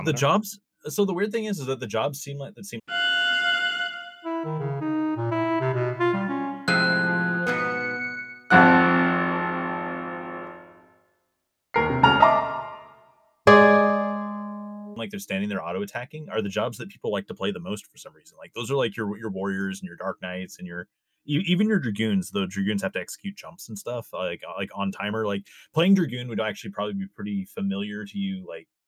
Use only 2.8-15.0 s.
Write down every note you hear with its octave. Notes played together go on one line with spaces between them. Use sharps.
F5 F#6
E4
D#3
C#3
D#4
A#2
E4
C3
B2
F4
G3
C#4
A2 C3 F3 G#3 F#6
G#2 B2 B3 C#7
G#1 F2 F3 F#5 F#6
D#2 A#4 C7
C3
E1 D2 C#3 A#5 F6 F7
D#5 E5 A5 A#5 C6 D6
G#3 G#4 D5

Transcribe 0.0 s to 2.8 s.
the jobs so the weird thing is, is that the jobs seem like that seem